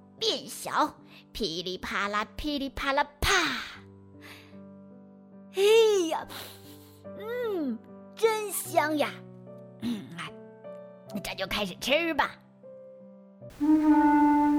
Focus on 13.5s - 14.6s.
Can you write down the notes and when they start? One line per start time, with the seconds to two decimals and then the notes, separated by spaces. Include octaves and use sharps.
13.60 D4
13.66 D#4
13.80 D#4
13.89 D4